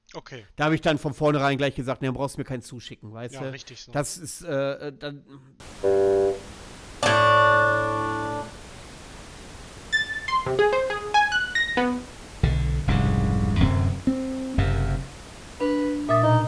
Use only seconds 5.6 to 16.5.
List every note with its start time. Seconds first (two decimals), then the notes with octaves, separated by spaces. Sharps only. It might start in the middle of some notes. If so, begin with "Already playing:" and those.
5.83 G2
7.03 A2 D4
9.93 A6
10.28 C6
10.46 C3
10.59 G#4
10.73 C5
10.90 G#4
11.14 G#5
11.32 F#6
11.55 A#6
11.77 B3
12.43 B1 D3
12.87 F1 C2 G#2 C#3
13.60 D1 F#2 C3 C4
14.07 C4
14.58 F#1 F#2 C3
15.61 D4 B4
16.09 A#2 E5 D#6 A6
16.23 B2 D#4